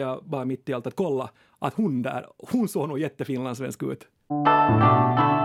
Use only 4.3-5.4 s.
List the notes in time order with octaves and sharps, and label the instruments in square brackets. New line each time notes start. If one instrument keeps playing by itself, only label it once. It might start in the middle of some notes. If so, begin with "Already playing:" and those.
Already playing: [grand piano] D3
[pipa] B2 A3 D4 A4
[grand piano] A2
[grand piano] B2 [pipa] A3 D4 G4
[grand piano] D3 [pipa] A3 E4 A4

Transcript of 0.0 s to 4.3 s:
jag bara mitt i allt att kolla att hon där, hon såg nog jättefinlandssvensk ut.